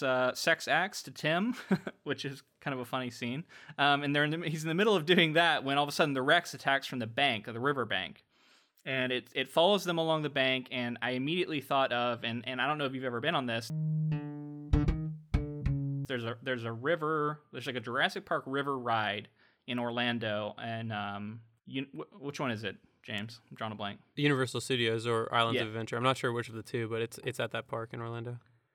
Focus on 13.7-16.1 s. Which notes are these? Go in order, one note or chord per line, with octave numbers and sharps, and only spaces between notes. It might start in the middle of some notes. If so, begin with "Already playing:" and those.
Already playing: D#3
D3
D3
D#3
D3
C#3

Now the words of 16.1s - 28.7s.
There's a there's a river, there's like a Jurassic Park river ride in Orlando, and um, you, wh- which one is it, James? I'm drawing a blank. Universal Studios or Islands Yeah. of Adventure. I'm not sure which of the two, but it's it's at that park in Orlando.